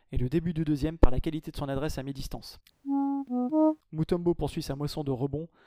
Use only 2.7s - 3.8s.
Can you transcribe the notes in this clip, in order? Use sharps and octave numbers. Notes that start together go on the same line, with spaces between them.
C#4
B3
D#4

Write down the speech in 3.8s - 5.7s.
Mutombo poursuit sa moisson de rebond